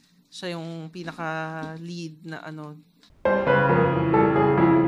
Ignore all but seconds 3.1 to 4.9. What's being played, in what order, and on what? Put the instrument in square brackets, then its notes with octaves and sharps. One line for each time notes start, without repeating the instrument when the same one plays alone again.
[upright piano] G3 [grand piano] C5
[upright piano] C#3 [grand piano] B4
[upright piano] F2 [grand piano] A#4
[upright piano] E3
[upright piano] G3 [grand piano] A4
[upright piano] C#3 [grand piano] G#4
[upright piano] F2 [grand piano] E4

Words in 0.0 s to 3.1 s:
siya yung pinaka-lead na ano,